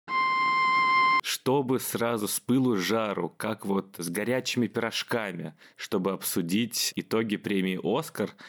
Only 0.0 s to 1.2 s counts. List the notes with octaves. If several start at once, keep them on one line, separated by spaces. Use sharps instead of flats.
C6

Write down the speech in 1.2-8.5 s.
Чтобы сразу с пылу жару, как вот с горячими пирожками, чтобы обсудить итоги премии «Оскар»,